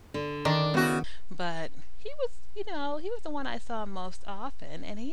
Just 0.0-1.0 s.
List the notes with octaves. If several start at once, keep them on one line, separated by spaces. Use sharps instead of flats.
D3
D#3 D4
C#3 B3 E4 F#4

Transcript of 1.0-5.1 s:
But he was, you know, he was the one I saw most often, and he